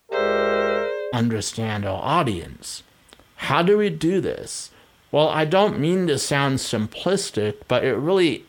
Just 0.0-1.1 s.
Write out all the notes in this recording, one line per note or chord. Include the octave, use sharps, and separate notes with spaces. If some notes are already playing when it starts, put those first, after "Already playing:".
C#2 G4 G#4 A#4 C5 D5 E5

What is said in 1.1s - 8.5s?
understand our audience. How do we do this? Well, I don't mean to sound simplistic, but it really